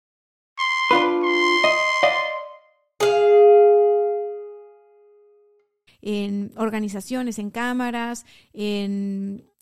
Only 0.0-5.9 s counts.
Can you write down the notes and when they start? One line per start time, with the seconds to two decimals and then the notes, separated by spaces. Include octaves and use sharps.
0.59 C6
0.91 D4 F4 B4
1.23 C6
1.64 D#5
2.03 D5 D#5 F5
3.00 G#4 F5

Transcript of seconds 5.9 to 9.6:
en organizaciones, en cámaras, en